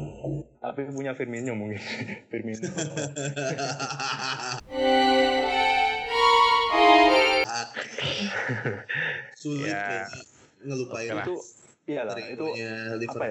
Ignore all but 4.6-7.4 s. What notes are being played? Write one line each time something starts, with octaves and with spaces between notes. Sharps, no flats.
C4 D4 G4 F#5 F#6 B6
A4 F#5 G5
A#4 A#5 B5 C#6 F6
D#4 E4 G#4 D#5 F5 C6
G4 A4 C5 F6 D7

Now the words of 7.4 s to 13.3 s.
Sulit Ya. ya. ngelupain itu iyalah itu apa Liverpool.